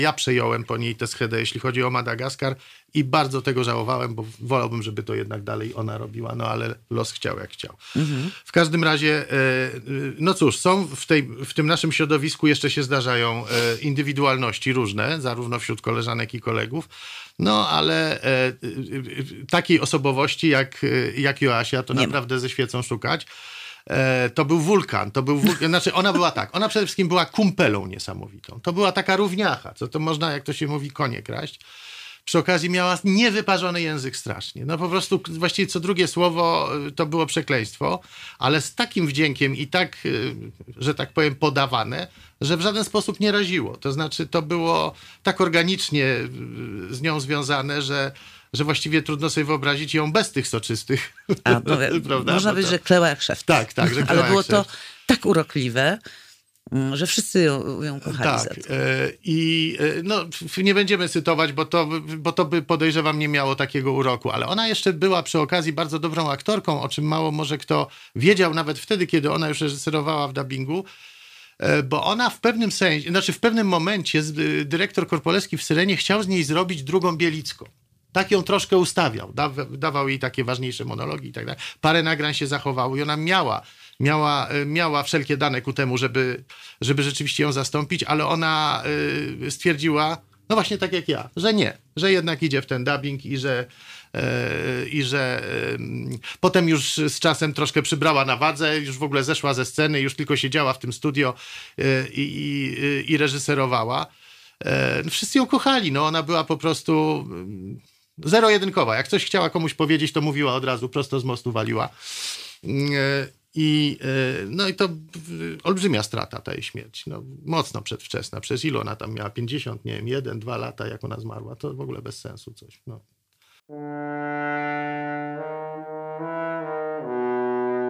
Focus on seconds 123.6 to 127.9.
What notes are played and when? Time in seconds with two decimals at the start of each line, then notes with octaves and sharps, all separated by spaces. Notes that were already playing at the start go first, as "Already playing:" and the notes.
123.70 D3
125.37 D#3
125.78 D#3
126.20 E3
126.61 D#3
127.03 B2